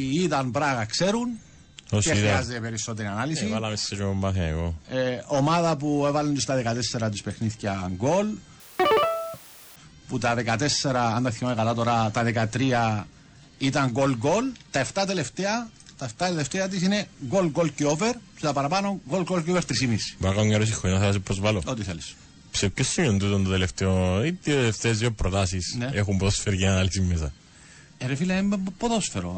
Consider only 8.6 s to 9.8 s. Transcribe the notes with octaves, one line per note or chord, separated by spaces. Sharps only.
F#4
D5
A4
D5
E5